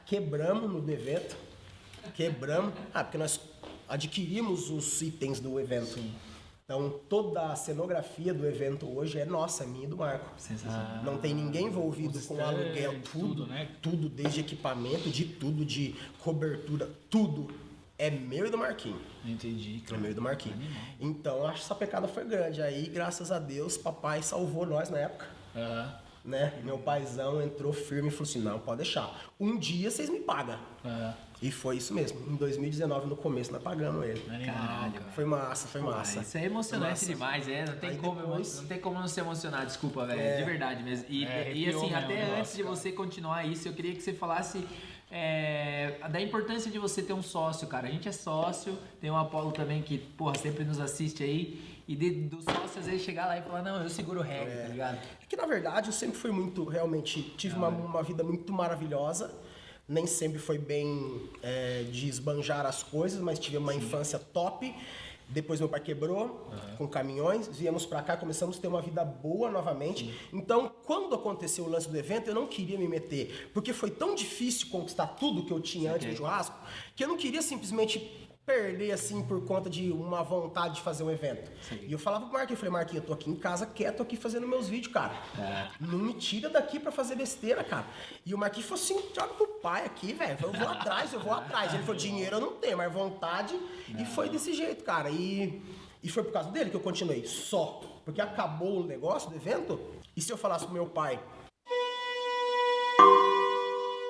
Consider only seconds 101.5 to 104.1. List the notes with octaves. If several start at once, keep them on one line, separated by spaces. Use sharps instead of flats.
B4
G4 C6 D6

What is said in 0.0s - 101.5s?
Quebramos no evento. Quebramos. Ah, porque nós adquirimos os itens do evento. Então toda a cenografia do evento hoje é nossa, é minha e do Marco. Sensacional. Não tem ninguém envolvido com aluguel, tudo, tudo, né? Tudo, desde equipamento, de tudo, de cobertura, tudo é meu e do Marquinho. Entendi, É cara. meu e do Marquinho. Então, acho que essa pecada foi grande. Aí, graças a Deus, papai salvou nós na época. Aham. Né? Meu paizão entrou firme e falou assim: não, pode deixar. Um dia vocês me pagam. E foi isso mesmo. Em 2019, no começo, nós pagamos ele. Caralho, cara. Foi massa, foi massa. Isso é emocionante Massa. demais, é. Não tem, Aí como, depois- não tem como não se emocionar, desculpa, velho. É. De verdade mesmo. E, É, e assim, até nossa, antes de cara. você continuar isso, eu queria que você falasse é, da importância de você ter um sócio, cara. A gente é sócio, tem o Apolo também que, porra, sempre nos assiste aí. E de, do sócio, às vezes, chegar lá e falar, não, eu seguro o reggae, tá ligado? É que na verdade eu sempre fui muito, realmente, tive uma, uma vida muito maravilhosa. Nem sempre foi bem é, de esbanjar as coisas, mas tive uma infância top. Depois meu pai quebrou com caminhões, viemos pra cá, começamos a ter uma vida boa novamente. Então, quando aconteceu o lance do evento, eu não queria me meter, porque foi tão difícil conquistar tudo que eu tinha antes do churrasco, que eu não queria simplesmente perder assim por conta de uma vontade de fazer um evento. E eu falava pro Marquinhos, eu falei, Marquinhos, eu tô aqui em casa quieto aqui fazendo meus vídeos, cara. Não me tira daqui pra fazer besteira, cara. E o Marquinhos falou assim, joga pro pai aqui, velho. Eu vou atrás, eu vou atrás. Ele falou, dinheiro eu não tenho, mas vontade. E foi desse jeito, cara. E, e foi por causa dele que eu continuei, só. Porque acabou o negócio do evento. E se eu falasse pro meu pai,